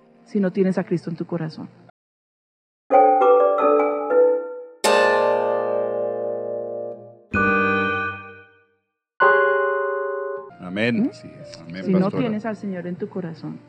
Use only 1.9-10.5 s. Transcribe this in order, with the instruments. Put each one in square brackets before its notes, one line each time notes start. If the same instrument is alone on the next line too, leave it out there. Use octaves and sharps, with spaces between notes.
[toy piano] D4 A4 C5 C#5 G5 G#5
G4 B4 A#5 D6
D5
D4 A4 D5 A5 E6
G#5
E4 B4
[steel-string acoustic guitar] A#2 G#3 C5 D5 A5
[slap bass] G2 [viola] D#3 G5 [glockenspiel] D6 F#6 D#7
[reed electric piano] G4 G#4 C#5 A#5 C6 F#6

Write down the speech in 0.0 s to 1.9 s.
si no tienes a Cristo en tu corazón.